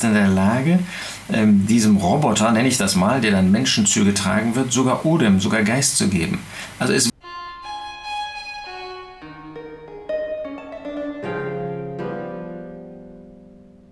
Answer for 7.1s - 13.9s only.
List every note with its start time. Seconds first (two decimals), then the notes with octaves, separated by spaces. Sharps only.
7.22 F4
7.63 G#5
8.03 G#5
8.36 G#5
8.66 F#4
9.22 D#3
9.56 A#4
9.88 G#4
10.09 D#5
10.44 C#4
10.58 A5
10.72 E5
10.85 D4
10.97 D4
11.23 C#3 F3 F5 G5
11.99 F3 G3 B3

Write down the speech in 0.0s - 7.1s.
in der Lage, ähm, diesem Roboter, nenne ich das mal, der dann Menschenzüge tragen wird, sogar Odem, sogar Geist zu geben. Also es